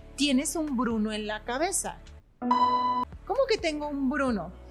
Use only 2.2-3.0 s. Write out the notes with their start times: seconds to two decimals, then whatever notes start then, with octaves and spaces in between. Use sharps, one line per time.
2.42 B3
2.51 B5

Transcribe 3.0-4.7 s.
¿Cómo que tengo un Bruno?